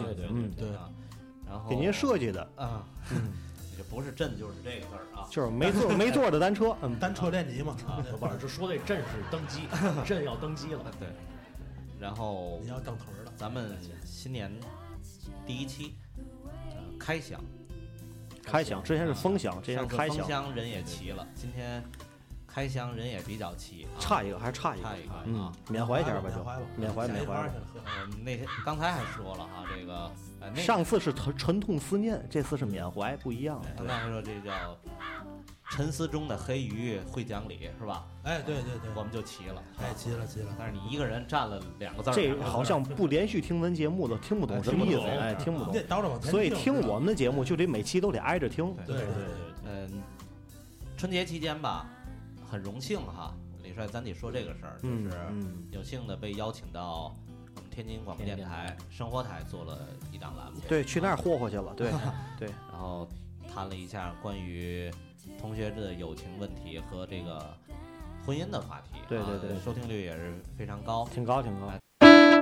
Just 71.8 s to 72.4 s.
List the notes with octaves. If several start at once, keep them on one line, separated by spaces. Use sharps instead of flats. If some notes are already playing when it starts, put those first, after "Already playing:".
D4 E4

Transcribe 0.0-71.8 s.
对对嗯，对啊。然后给您设计的，啊，嗯，这不是朕就是这个字儿啊。就是没座 没座的单车。嗯，单车练级嘛。啊，不是，这说这朕是登基，朕要登基了。对，然后。咱们新年第一期，呃，开箱，开箱之前是封箱，这上次封前是开箱，箱人也齐了，今天开箱人也比较齐，啊差一个还是差一个差。一个嗯啊。，缅怀一下吧，就缅怀，缅怀那天刚才还说了哈，这个上次是沉沉痛思念，这次是缅怀，不一样。刚才说这叫沉思中的黑鱼会讲理是吧？哎，对对对，我们就齐了，哎，齐了齐了。但是你一个人占了两个字儿，这好像不连续听咱节目都听不懂什么意思，哎哎，听不懂。倒着往前所以听我们的节目就得每期都得挨着听。对对对，嗯，春节期间吧，很荣幸哈，李帅，咱得说这个事儿，就嗯是嗯，有幸的被邀请到我们天津广播电台生活台做了一档栏目，对，去那儿霍霍去了。对对，然后谈了一下关于同学的友情问题和这个婚姻的话题，啊对对对收听率也是非常高，挺高挺高啊，。